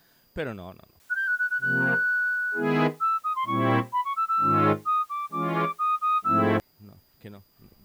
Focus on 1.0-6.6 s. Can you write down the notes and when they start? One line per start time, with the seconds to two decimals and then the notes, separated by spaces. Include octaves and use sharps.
1.10 F#6
1.15 G6
1.27 F#6
1.39 F#6
1.50 F#6
1.61 C3 F3 A#3 F#6
2.53 D#3 G#3 B3 E4 G#4
3.00 E6
3.24 D#6
3.35 C6
3.46 A#2 G3 C4 E4 C#6
3.92 B5
4.04 C#6
4.16 E6
4.28 E6
4.39 G#2 D#3 G#3 C#4 F4
4.85 D#6
5.09 D6
5.31 E3 G#3 C#4 F4 D6
5.55 D6
5.79 D#6
6.01 D#6
6.24 G#2 F3 A3 C4 E4 E6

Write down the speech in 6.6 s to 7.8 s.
no, no, que no.